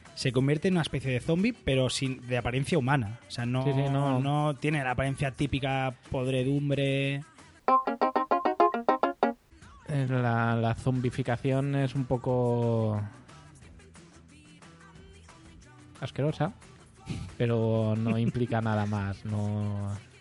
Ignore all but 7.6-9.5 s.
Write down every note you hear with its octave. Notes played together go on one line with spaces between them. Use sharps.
C4
A#3 C#4
C4 D#4
C4 D#4
C#4 F4
D#4 F#4
F4 G#4
A#3
C4 D#4
C#4 F4
A#3 C#4